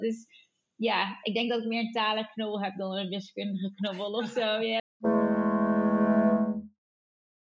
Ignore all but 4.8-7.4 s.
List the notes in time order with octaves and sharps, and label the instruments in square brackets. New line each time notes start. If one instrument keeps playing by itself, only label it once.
[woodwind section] E2 G#3 A3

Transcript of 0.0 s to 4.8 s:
is, ja, ik denk dat ik meer een talenknobbel heb dan een wiskundige knobbel of zo. Ja,